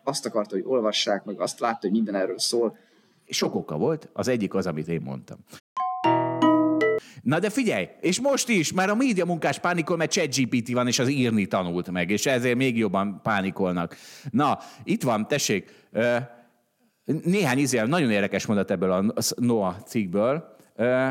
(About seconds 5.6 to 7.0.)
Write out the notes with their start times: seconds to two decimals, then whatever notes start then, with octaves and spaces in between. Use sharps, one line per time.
5.77 F#5 C6
6.04 B2 E3 A#5
6.42 D#4 B5
6.81 A4 D#5 B6